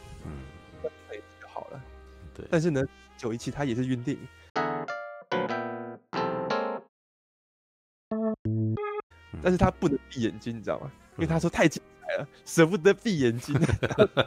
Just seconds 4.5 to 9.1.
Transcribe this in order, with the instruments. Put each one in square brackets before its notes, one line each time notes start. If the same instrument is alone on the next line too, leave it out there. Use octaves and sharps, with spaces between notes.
[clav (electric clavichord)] E2 D3 G#4 E5 F#5 A#5
D5 F5
D2 A#2 F3 F#3 B4
A#2 B3 E5 G5
B1 E2 C3 C4 A4
G#3 A#3 C4 A4 A#4 C#5
[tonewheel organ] A3
A2
G#4